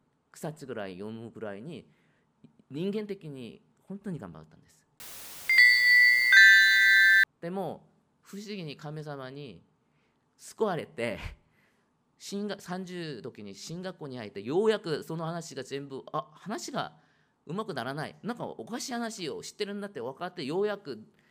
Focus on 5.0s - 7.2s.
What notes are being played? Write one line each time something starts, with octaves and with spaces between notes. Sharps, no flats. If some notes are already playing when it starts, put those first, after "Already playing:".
C7
B6
G6
A6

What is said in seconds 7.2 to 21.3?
でも不思議に神様に救われて 新学30時に進学校に入ってようやくその話が全部あ話が うまくならないなんかおかしい話を知ってるんだって分かってようやく